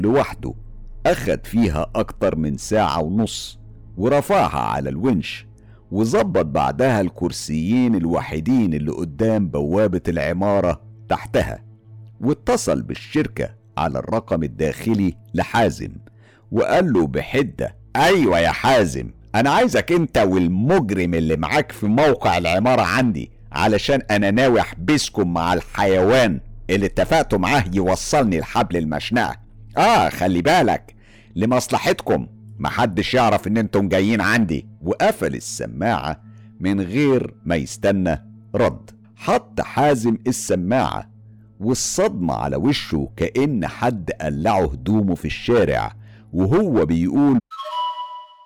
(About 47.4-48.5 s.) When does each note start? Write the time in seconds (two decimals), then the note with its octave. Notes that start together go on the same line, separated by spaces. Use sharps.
47.51 E6
47.58 C#6
47.64 D#5
47.70 B5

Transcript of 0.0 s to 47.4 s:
لوحده أخد فيها أكتر من ساعة ونص ورفعها على الونش. وظبط بعدها الكرسيين الوحيدين اللي قدام بوابة العمارة تحتها واتصل بالشركة على الرقم الداخلي لحازم وقال له بحدة أيوة يا حازم أنا عايزك أنت والمجرم اللي معاك في موقع العمارة عندي علشان أنا ناوي أحبسكم مع الحيوان اللي اتفقتوا معاه يوصلني لحبل المشنقة. آه خلي بالك لمصلحتكم. محدش يعرف إن أنتم جايين عندي. وقفل السماعة من غير ما يستنى رد. حط حازم السماعة والصدمة على وشه كأن حد قلعه هدومه في الشارع وهو بيقول